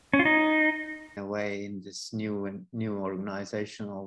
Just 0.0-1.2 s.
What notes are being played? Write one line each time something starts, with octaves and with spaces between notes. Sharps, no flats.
C#4
F4
D#4